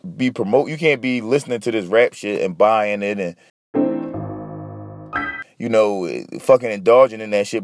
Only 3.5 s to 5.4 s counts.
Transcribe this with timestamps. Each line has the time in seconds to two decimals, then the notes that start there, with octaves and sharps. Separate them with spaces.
3.74 E3 A3 C4 D4 D#4
4.14 G#1
5.13 D#6 E6 G6 B6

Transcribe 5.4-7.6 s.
you know fucking indulging in that shit.